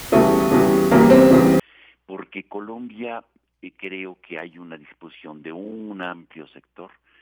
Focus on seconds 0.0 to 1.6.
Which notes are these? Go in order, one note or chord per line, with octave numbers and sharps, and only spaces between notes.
E2 C#3 E3 G3 A3
E2 C#3 E3 G3
E2 C#3 E3 G3 A#3
C4
E2 C#3 E3 G3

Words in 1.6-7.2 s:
porque Colombia eh, creo que hay una disposición de un amplio sector